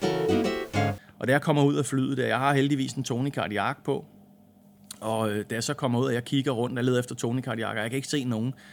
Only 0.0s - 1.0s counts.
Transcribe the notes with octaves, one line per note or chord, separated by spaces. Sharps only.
C#3 E3 F#4 A4 A#4
A#3 B3 D#4 E4 F#4
F#4 G4 C5 E5
G#2 D3 G#3 C#4 F5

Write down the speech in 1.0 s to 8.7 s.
Og da jeg kommer ud af flyet der, jeg har heldigvis en Tony Cardiac på, og øh, da jeg så kommer ud, og jeg kigger rundt og leder efter Tony Cardiac, og jeg kan ikke se nogen,